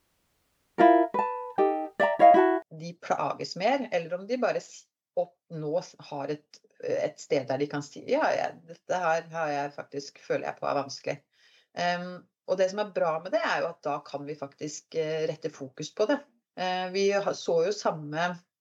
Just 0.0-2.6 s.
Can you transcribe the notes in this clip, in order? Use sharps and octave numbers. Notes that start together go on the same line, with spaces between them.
E4 F4 A#4
B4 A5
D#4 G4 A4 G5
D5 E5 G5 A#5
E4 C#5 D#5 F5
E4 F#4 A5